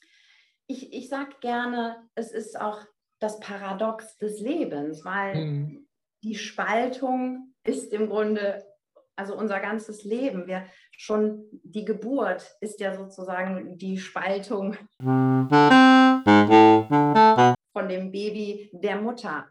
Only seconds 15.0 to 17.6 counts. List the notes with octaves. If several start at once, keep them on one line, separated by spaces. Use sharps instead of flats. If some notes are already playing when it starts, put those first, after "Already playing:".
C3
D3
C4
G#2
A2
D3
A3
B2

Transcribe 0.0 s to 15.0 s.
ich, ich sage gerne, es ist auch das Paradox des Lebens, weil mhm. die Spaltung ist im Grunde, also unser ganzes Leben, wir, schon die Geburt ist ja sozusagen die Spaltung